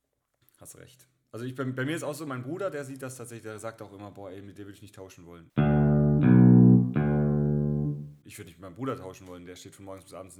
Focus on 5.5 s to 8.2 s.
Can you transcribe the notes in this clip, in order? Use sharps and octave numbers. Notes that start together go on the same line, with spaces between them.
D2
B1
D2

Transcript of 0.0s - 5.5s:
hast recht. Also ich, bei, bei, mir ist auch so, mein Bruder, der sieht das tatsächlich, der sagt auch immer, boah, ey, mit dem würde ich nicht tauschen wollen.